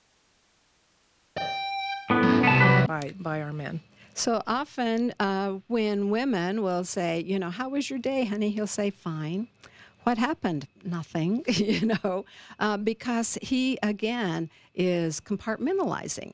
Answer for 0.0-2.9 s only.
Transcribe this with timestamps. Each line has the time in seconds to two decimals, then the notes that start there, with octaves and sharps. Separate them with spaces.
1.38 G5
2.10 A2 B3
2.23 F#3 C#4
2.43 C2 B3 A5
2.60 F#3 G4 B4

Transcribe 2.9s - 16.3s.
by by our men. So often, uh, when women will say, you know, how was your day, honey? He'll say, fine. What happened? Nothing, you know, uh, because he, again, is compartmentalizing.